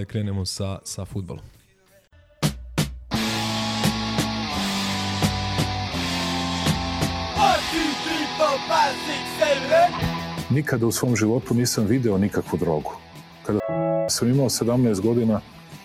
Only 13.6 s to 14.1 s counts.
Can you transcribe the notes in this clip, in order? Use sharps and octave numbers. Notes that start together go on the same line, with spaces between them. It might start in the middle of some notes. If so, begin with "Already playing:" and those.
Already playing: C#5 E5
E3